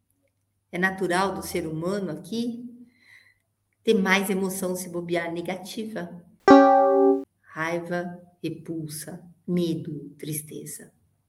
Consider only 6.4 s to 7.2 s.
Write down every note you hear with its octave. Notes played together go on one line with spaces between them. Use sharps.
C#4 G4